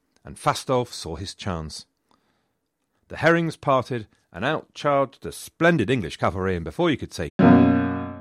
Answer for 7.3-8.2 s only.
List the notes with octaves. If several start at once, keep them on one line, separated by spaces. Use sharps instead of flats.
F#2 B2 A#3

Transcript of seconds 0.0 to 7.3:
And Fastolf saw his chance. The herrings parted, and out charged the splendid English cavalry, and before you could say